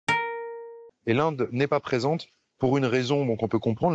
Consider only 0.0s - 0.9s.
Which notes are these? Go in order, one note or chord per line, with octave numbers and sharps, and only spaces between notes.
A#4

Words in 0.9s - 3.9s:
Et l'Inde n'est pas présente pour une raison qu'on peut comprendre.